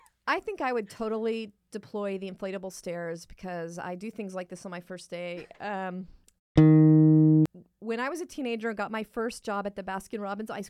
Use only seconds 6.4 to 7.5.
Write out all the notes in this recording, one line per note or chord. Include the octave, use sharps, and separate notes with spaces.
D#3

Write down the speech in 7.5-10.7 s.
when I was a teenager and got my first job at the Baskin Robbins ice